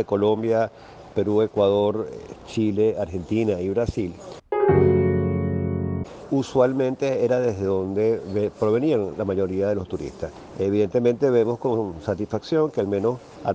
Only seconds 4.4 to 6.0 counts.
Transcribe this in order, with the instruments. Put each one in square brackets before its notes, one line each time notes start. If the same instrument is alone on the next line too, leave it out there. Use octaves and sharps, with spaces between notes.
[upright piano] G#4
G4
[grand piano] F#2 C#3 F3 A3 [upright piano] F#4